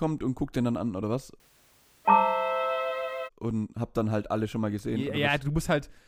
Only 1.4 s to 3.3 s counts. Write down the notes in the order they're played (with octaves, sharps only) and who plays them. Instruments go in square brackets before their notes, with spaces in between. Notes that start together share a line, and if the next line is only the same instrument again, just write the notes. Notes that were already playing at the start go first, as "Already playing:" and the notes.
[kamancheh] C5 E5 [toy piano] A5 A#5 D6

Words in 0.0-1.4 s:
kommt und guck den dann an, oder was?